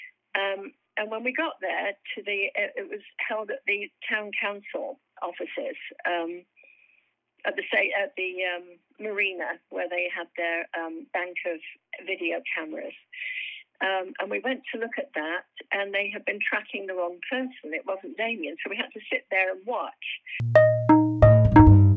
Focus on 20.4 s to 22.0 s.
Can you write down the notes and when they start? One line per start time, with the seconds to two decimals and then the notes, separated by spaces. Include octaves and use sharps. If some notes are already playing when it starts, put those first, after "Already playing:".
Already playing: A#2
20.55 D#5
20.89 D#4
21.22 A2 D#5
21.45 G2
21.52 A2
21.56 G2 D#4
21.67 G2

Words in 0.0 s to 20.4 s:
Um, and when we got there to the, it was held at the town council offices um, at the say at the um, marina where they had their um, bank of video cameras. Um, and we went to look at that, and they had been tracking the wrong person. It wasn't Damien, so we had to sit there and watch